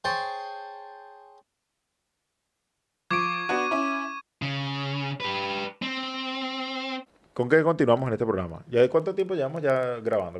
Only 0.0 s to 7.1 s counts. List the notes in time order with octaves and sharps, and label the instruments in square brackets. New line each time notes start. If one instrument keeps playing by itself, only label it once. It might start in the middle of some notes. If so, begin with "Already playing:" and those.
[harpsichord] G#4 C5 C#5 G5 A5
[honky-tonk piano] F3 D7 [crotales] C#6 D6 G#6
[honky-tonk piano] B3 D4 F#4 [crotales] D#7
[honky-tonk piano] C#4 E4
[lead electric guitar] C#3
G4 B4
C4